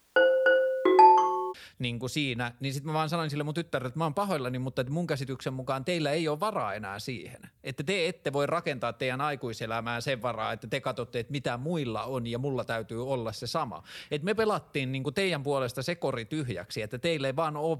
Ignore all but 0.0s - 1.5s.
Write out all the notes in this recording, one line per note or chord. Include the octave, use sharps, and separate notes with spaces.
C5
C5
F#4
A5
C#6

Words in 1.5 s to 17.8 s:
niin kuin siinä, niin sitten mä vaan sanoin sille mun tyttärelle, että mä oon pahoillani, mutta että mun käsityksen mukaan teillä ei ole varaa enää siihen. Että te ette voi rakentaa teidän aikuiselämää sen varaa, että te katsotte, että mitä muilla on ja mulla täytyy olla se sama. Et me pelattiin niin kuin teidän puolesta se kori tyhjäksi, että teille ei vaan ole